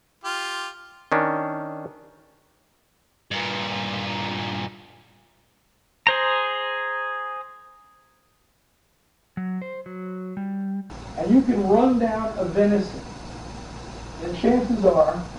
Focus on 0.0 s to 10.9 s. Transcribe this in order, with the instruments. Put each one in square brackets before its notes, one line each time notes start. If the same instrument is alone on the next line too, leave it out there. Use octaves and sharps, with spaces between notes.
[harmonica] F4 G4
[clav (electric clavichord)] D#3 C#4 D4
[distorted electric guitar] G2 A#2
[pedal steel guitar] G#4 C5 A#5
[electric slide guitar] F#3
C5
F#3
G3